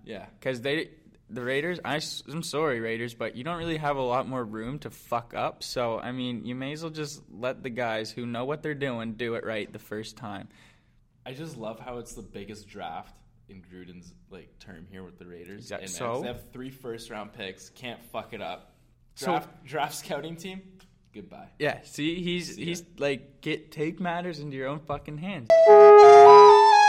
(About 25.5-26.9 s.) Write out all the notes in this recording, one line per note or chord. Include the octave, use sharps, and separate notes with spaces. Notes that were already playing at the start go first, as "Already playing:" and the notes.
Already playing: E5
G#4
G#5
F5
B5
A5
G#5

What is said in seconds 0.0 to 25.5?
Yeah. Because they, the Raiders, I, I'm sorry, Raiders, but you don't really have a lot more room to fuck up. So, I mean, you may as well just let the guys who know what they're doing do it right the first time. I just love how it's the biggest draft in Gruden's like term here with the Raiders. Exact- And, so? they have three first round picks. Can't fuck it up. So- Draft draft scouting team. Goodbye. Yeah, see, he's See he's like get take matters into your own fucking hands.